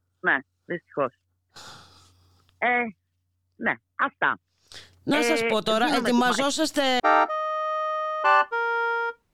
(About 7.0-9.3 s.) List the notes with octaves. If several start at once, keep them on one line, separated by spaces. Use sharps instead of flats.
D#4 G4 A4 F5 G5 A#5
D#5
G4 D5 A5 C6 F#6
A#4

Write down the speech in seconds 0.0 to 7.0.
Ναι, δυστυχώς. Ε, ναι, αυτά. Να Ε, σας πω τώρα, δίνουμε ετοιμαζόσαστε